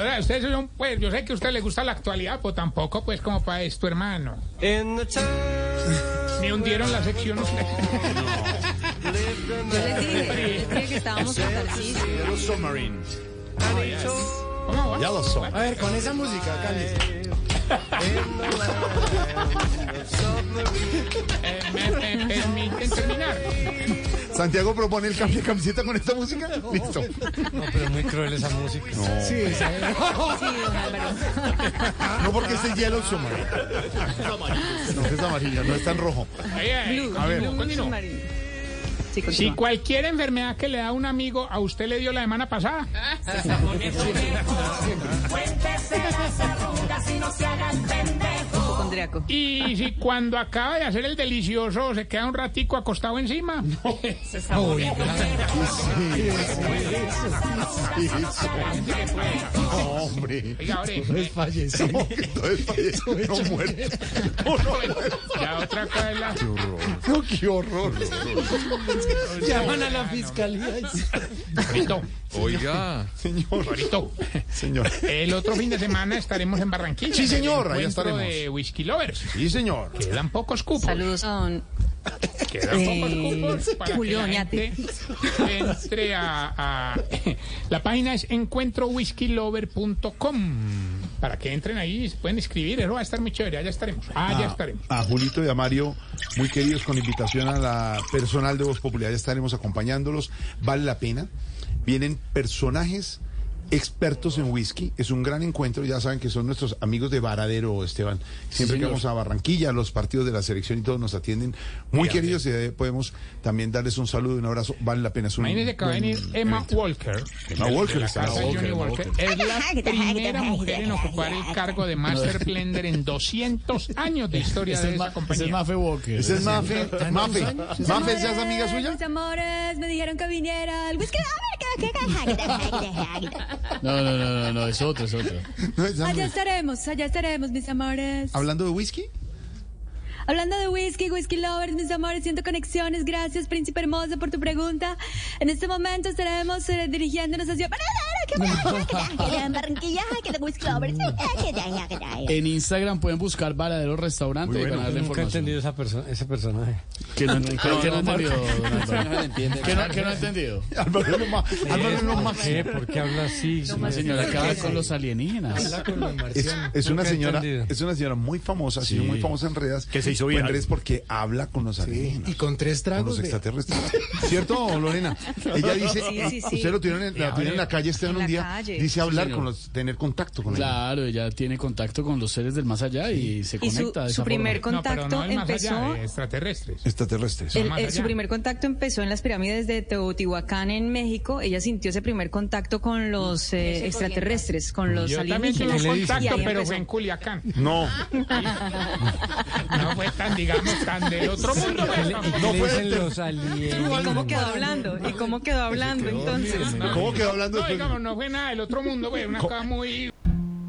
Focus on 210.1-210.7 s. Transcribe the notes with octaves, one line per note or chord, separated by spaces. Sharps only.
F3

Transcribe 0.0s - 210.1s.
ustedes son, pues, yo sé que a usted le gusta la actualidad, pues tampoco, pues, como para esto, hermano. Me hundieron la sección. Yo les dije, les dije que estábamos con Tarcisio. Los Submarine. Ya lo son. A ver, con esa música, cállese. Me, me permiten terminar. Santiago propone el cambio de camiseta con esta música. Listo. No, pero es muy cruel esa música. Sí, esa Sí, don Álvaro. No porque este es Yellow Submarine. No, es amarilla, no está en rojo. Blue, a ver, Blue. Sí, Si cualquier enfermedad que le da a un amigo a usted le dio la semana pasada, Cuéntese las arrugas y no se haga el pendejo. Hipocondriaco. y si cuando acaba de hacer el delicioso se queda un ratico acostado encima, Se está No, hombre. oiga, ore, es fallecer. No, no. No, no, ya otra cosa es la... no, qué horror. Llaman a la fiscalía. Oiga. Señor. Ahorito. Señor. El otro fin de semana estaremos en Barranquilla. Sí, señor, allá estaremos. de Whisky Lovers. Sí, señor. Quedan pocos cupos. Saludos a don Quedan pocos Eh, cupos para Julio que la gente entre a, a- la página es encuentrowhiskylover.com para que entren ahí y se pueden inscribir eso va a estar muy chévere allá estaremos allá estaremos A Julito y a Mario, muy queridos, con invitación a la personal de Voz Popular. Ya estaremos acompañándolos. Vale la pena. Vienen personajes expertos en whisky. Es un gran encuentro. Ya saben que son nuestros amigos de Varadero, Esteban. Siempre que señor. vamos a Barranquilla, los partidos de la selección y todos nos atienden muy queridos. Y eh, podemos también darles un saludo y un abrazo. Vale la pena. Es un imagínense que va a venir Emma evento. Walker Emma Walker la está. casa de Walker, Johnny Emma Walker. es la primera mujer en ocupar el cargo de Master Blender en 200 años de historia de esa compañía Mafe Walker. Ese es Mafe. Mafe. Mafe, ¿esa es amiga suya? Mis amores, me dijeron que viniera el whisky. No, no, no, no, no, es otro, es otro. No, esa Allá estaremos, allá estaremos, mis amores. Hablando de whisky. Hablando de whisky, whisky lovers, mis amores, siento conexiones. Gracias, príncipe hermoso, por tu pregunta. En este momento estaremos eh, dirigiéndonos hacia. En Instagram pueden buscar Varadero Restaurante y van a dar la Nunca he información. entendido esa perso- ese personaje. Que no, que, que no don Álvaro. Que no, que no he entendido. Álvaro es lo más- Álvaro es lo ¿Por máximo. qué? ¿Por qué habla así? La señora acaba con los alienígenas. Es, es una señora, es una señora muy famosa, ha Sí. muy famosa en redes. Que se hizo en viral. redes porque habla con los alienígenas. Y con tres con tragos los de... extraterrestres. ¿Cierto, Lorena? Ella dice, Sí, sí, sí. usted lo tiene en, la tiene en la calle este en En un día, calle. dice hablar con los, tener contacto con ellos. Claro, ella tiene contacto con los seres del más allá y se conecta su primer no contacto no es empezó extraterrestres Extraterrestres. El- el- allá. su primer contacto empezó en las pirámides de Teotihuacán en México. Ella sintió ese primer contacto con los eh, extraterrestres, con los yo también tuve alienígenas. un Y contacto pero fue en Culiacán No, no fue tan digamos tan del otro mundo ¿Qué le, pero y no fue los ¿Y alienígenas? cómo quedó hablando? ¿Y cómo quedó hablando entonces? ¿cómo quedó hablando No, digamos, no fue nada del otro mundo, fue una cosa muy,